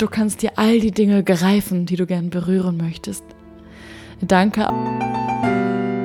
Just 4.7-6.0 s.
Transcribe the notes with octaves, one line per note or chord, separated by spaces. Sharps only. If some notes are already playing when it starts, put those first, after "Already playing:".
Already playing: B2 A3 A5
A5
G5
A5
G5
B2 G3 F5